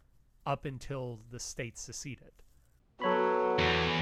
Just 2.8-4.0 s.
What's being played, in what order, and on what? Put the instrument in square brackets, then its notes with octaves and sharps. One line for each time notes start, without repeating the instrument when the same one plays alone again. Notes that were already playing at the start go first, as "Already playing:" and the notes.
[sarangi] F#3 [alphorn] B3 [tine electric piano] A4 C#5 B5
[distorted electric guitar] E2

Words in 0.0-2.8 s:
up until the states seceded.